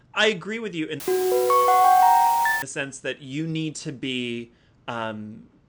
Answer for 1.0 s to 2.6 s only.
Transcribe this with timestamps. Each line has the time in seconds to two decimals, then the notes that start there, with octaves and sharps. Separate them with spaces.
1.08 F#4
1.32 B4
1.50 C#6
1.68 F#5
1.84 G5
2.02 A#5
2.45 A6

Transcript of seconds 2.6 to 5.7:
the sense that you need to be um,